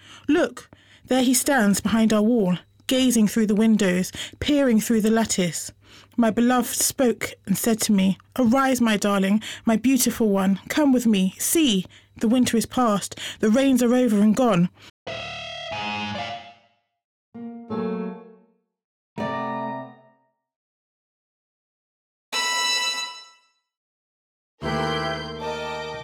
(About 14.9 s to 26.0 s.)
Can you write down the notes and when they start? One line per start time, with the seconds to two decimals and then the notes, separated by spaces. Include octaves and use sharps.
15.08 D#5 E5
15.72 G#2
16.15 D5 F5
17.34 A#3
17.70 F#3 A3 A#3 G#4
19.18 C3 A3 B3 D5 A#5
22.32 B5 E6
24.62 D#2 A3 E4 G4 A#4 B4 C6 G6
25.40 A#4 D#5 G5 A5 D6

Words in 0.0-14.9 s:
Look, there he stands behind our wall, gazing through the windows, peering through the lattice. My beloved spoke and said to me, Arise, my darling, my beautiful one, come with me. See, the winter is past, the rains are over and gone.